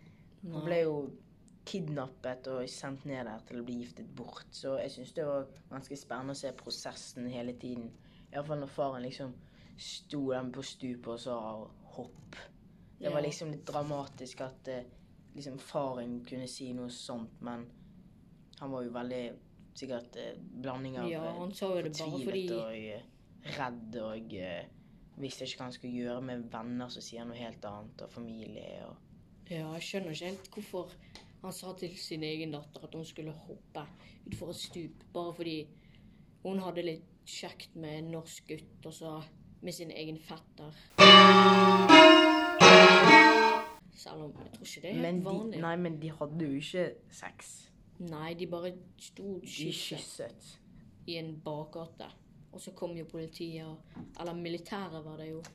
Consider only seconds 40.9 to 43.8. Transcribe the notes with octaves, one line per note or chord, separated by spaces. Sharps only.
A#2 F#3 D5
D#4 F4
F3 G#3 A#4
A3 D#4